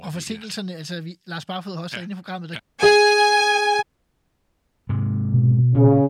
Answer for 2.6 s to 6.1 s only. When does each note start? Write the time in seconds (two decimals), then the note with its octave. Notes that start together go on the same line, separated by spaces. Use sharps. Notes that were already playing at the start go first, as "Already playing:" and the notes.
2.83 G#4 G#5
4.89 G#2 C3 G#3
5.34 B2
5.75 A#2 C#3 C#4